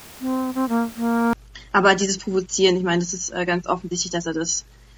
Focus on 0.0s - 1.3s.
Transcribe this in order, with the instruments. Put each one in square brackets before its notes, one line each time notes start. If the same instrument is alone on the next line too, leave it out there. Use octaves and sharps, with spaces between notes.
[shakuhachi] C4
C4
A#3
A#3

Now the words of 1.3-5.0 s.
Aber dieses Provozieren, ich meine, das ist äh, ganz offensichtlich, dass er das